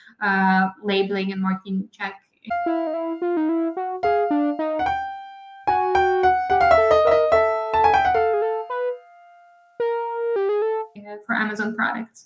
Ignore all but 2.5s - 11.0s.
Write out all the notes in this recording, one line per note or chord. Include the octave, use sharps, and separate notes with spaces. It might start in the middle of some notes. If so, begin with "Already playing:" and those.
Already playing: F5
E4
D#4
E4
F4
D#4
E4
F#4
G#4 F5
D4
D#4
F#5
G5
F#4 G#5
G5
F#5
G4 F#5
F5
E5
A4
D#5
A#4 E5
D#5
A4 E5
A5
G#5
G5
F#5
A4 F5
G#4
A4
B4
A#4
G4
G#4
A4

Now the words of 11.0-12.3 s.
for Amazon products.